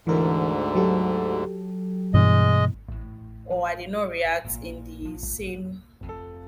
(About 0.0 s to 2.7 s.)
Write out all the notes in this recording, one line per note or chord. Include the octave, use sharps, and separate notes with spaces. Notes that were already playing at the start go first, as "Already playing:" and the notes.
D2 G#2 D3 E3 A#4
F#3 G4 A4
G2 B2 E3 G#3 D#5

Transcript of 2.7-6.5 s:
or I did not react in the same